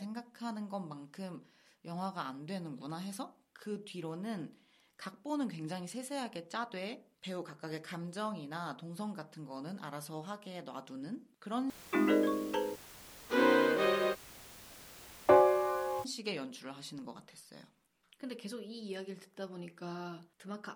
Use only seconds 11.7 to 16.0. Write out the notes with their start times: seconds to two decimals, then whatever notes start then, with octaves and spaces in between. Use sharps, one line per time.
11.93 G#3 A3 C4 D#4 F4 G4
12.07 D#4 G#4 A#4 C5 D5 D#5
12.23 C5 C#6
12.54 G#4 B4 C5 A5 A#5
13.31 D#3 B3 C#4 F#4 B4 C5
13.75 G3 F#4 C5 C#5 D#5
15.29 F#4 C5 D5 G#5 C6 D6